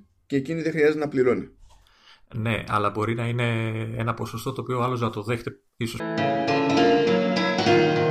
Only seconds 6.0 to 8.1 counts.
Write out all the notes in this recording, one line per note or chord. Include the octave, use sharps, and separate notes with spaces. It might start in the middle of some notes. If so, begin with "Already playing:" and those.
Already playing: E3 A3
C#3
D3 F4
E4
A#3 F4
F#3 E4
F#3 E4
F#4
D#3 F4
C3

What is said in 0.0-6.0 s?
και εκείνη δεν χρειάζεται να πληρώνει. Ναι, αλλά μπορεί να είναι ένα ποσοστό το οποίο ο άλλος να το δέχεται ίσως